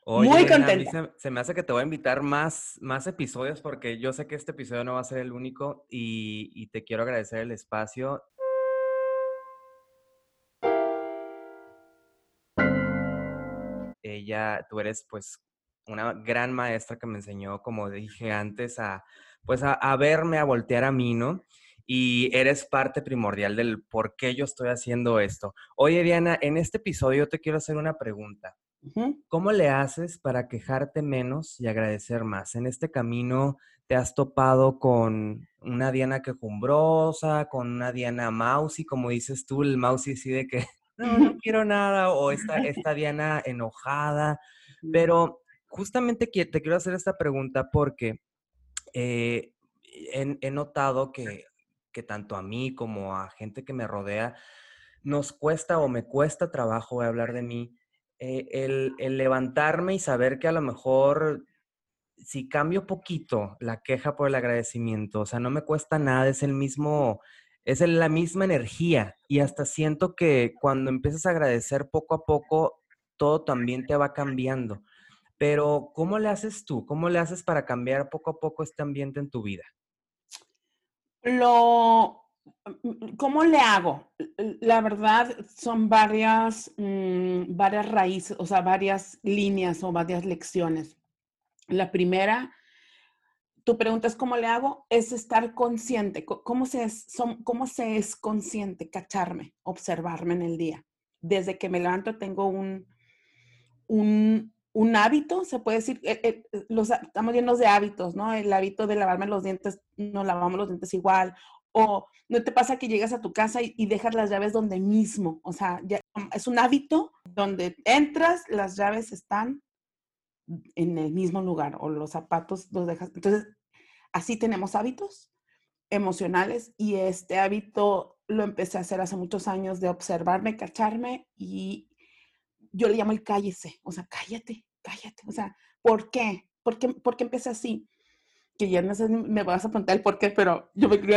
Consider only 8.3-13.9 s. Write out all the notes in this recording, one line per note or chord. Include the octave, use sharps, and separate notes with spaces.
C5
E4 G4 A#4 F5
G1 C4 F6 F#6 B6 C7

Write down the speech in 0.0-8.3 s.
Muy contenta. Se, me hace que te voy a invitar más, más episodios porque yo sé que este episodio no va a ser el único y, te quiero agradecer el espacio.